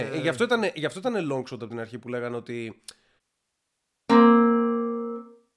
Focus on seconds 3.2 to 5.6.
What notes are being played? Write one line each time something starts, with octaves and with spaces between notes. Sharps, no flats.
A#3 C4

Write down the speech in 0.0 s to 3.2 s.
Ε, Γι, αυτό ήταν, γι' αυτό ήταν long shot από την αρχή που λέγανε ότι.